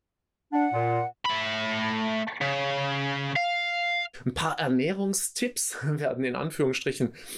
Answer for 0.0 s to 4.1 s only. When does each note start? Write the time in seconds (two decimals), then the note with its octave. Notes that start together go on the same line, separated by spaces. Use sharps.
0.53 D4 F#5
0.73 A#2
1.26 A3 B5
2.41 C#3
3.36 F5